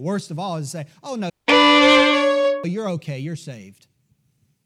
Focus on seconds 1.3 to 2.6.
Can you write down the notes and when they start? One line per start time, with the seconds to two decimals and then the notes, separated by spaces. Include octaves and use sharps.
1.48 D4 B4
1.79 C5
2.12 C#5